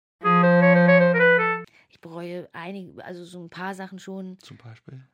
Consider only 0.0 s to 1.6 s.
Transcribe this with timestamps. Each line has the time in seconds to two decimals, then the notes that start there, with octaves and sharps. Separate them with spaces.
0.24 F3 G#4
0.43 C5
0.62 C#5
0.75 C5
0.88 C#5
1.00 C5
1.14 A#4
1.19 B4
1.38 A4